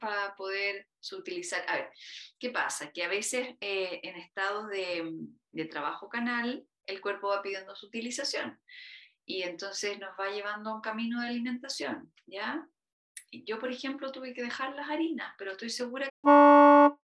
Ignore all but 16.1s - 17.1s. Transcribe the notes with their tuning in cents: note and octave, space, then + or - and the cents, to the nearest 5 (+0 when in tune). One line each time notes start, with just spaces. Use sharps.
D4 -20 A#5 +0 C#6 +0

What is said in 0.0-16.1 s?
para poder utilizar. A ver, ¿qué pasa? Que a veces eh, en estados de, de trabajo canal el cuerpo va pidiendo su utilización y entonces nos va llevando a un camino de alimentación, ¿ya? Yo, por ejemplo, tuve que dejar las harinas, pero estoy segura